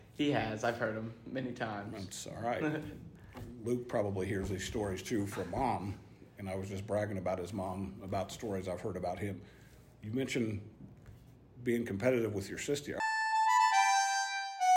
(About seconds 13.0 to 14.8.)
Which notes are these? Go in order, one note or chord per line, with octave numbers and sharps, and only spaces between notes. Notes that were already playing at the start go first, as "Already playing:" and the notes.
Already playing: A5
A5
B5
A5
G5
F#5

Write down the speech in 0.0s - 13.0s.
He has. I've heard them many times. That's all right. Luke probably hears these stories too from mom and I was just bragging about his mom about stories I've heard about him. You mentioned being competitive with your sister.